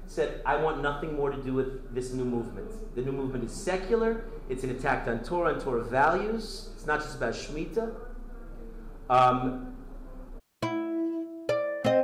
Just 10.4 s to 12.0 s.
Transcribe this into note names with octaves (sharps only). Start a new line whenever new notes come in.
E4
D5
C4 D#5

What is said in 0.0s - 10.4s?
said, I want nothing more to do with this new movement. The new movement is secular, it's an attack on Torah and Torah values, it's not just about Shemitah. Um,